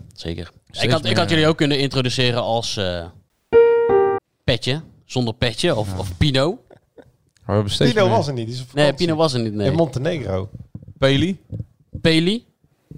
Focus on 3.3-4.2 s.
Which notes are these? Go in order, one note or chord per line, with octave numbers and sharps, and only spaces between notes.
A#4
G4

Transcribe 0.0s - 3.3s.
zeker. Steeds Ik had, ik had jullie ook kunnen introduceren als eh,